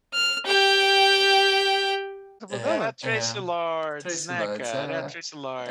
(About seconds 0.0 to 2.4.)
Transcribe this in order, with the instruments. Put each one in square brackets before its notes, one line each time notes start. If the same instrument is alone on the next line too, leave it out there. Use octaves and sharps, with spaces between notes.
[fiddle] F6
G4 G5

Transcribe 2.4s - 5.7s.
Você é, é, a Tracy é, Lords, Tracy né, Lords, cara? É, a Tracy Lords.